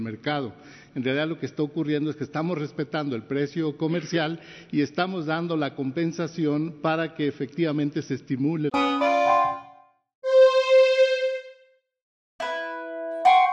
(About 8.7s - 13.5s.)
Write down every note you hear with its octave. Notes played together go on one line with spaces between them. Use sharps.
B3 C#4 D#6 D7
F4 D5 B5
F#5 G5 C6
C5
E4 B4
F#5 G5 C6 C#6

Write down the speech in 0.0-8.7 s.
mercado. En realidad lo que está ocurriendo es que estamos respetando el precio comercial y estamos dando la compensación para que efectivamente se estimule